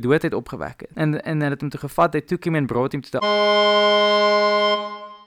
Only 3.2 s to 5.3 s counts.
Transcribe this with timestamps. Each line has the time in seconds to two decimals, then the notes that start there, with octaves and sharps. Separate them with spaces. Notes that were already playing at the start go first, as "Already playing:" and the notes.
3.21 G#3 C6